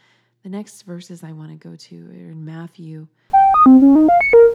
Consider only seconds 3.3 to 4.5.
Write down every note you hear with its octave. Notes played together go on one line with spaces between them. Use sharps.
G5
D#6
C4
C#4
D#4
F5
C#7
A#4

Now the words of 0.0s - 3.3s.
The next verses I want to go to are in Matthew